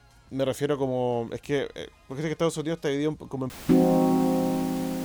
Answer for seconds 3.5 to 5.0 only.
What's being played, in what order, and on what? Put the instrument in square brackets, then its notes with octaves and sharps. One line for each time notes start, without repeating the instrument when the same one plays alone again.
[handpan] F3 G#3 C4 D#4 F#4